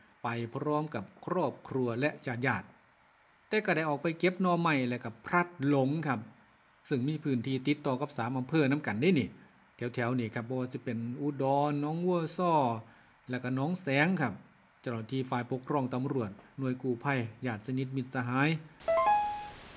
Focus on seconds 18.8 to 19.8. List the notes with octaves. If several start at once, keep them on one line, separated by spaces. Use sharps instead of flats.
E5
C6
G#5